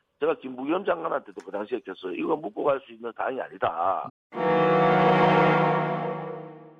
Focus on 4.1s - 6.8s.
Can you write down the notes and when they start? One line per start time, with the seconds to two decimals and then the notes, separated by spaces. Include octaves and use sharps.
4.35 D#3 E3 F#3 A#3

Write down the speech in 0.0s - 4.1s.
제가 김부겸 장관한테도 그 당시에 했어요. 이거 묻고 갈 수 있는 사항이 아니다.